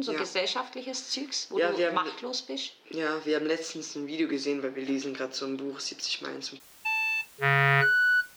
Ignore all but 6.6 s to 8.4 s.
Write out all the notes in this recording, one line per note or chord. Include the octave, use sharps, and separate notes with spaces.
A5
C#3
F#6